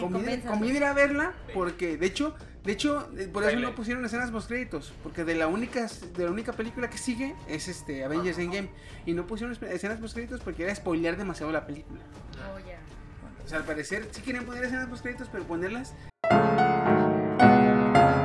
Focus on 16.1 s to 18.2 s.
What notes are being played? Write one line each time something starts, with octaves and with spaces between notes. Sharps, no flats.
E5
C#2 C#3 F3 A3 F5
F#5
G#2 D#3 F#3 A3
C#2 B2 G#3 B3 F#5
F1 F2 C#3 F5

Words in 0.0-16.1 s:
Conviene, ir a verla porque, de hecho, de hecho, eh, por eso no pusieron escenas post créditos, porque de la única, de la única película que sigue es este Avengers Endgame y no pusieron escenas post créditos porque era spoilear demasiado la película. Oh, ya. O sea, al parecer sí querían poner escenas post créditos, pero ponerlas